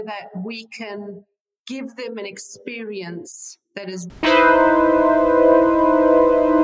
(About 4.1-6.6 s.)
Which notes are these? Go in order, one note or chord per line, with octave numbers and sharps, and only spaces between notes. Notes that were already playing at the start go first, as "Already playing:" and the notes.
D#4 E4 B4 C5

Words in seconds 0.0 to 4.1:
that we can give them an experience that is